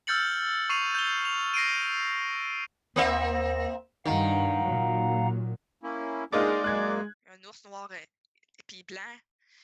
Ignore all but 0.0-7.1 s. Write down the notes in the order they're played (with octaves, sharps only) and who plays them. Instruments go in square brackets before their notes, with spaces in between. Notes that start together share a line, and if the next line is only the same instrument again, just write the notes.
[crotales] E6 F6 G6 A6 C#7 F#7
C#6 C7 D#7 F7
G6 F7 G7
F7
A#6 C7 D7 D#7
[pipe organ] D#2 A#6 [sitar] A#3 C4 E5
[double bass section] G2 [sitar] D#3 [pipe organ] F5 F#5 A#5
[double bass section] A#2 F#3
[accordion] A#3 C#4 E4
[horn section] G#3 [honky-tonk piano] A#3 D#4 F4 [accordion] D4 F#5 D#6 [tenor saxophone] D5
[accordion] F#2 A#3 [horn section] G#3 [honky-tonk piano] F#6 G#6